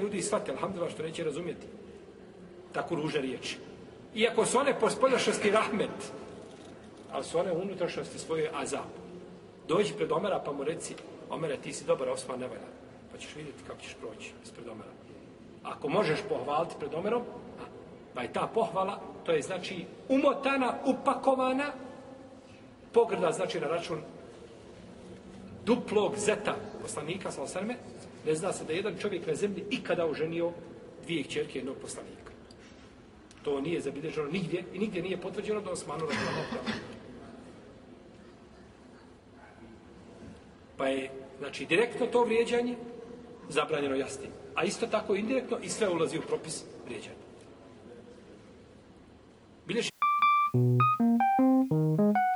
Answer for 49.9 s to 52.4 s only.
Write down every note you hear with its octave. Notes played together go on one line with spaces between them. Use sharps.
D6
D6
B2
D#6
A#3
G5
C4
D#3
G#3
F#5